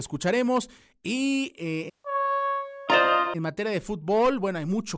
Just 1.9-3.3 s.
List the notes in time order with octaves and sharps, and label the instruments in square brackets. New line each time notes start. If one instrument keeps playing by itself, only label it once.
[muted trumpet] C#5
[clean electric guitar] F4 [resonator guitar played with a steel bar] C5 D5 A#5 [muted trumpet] D#5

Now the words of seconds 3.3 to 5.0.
en materia de fútbol, bueno, hay mucho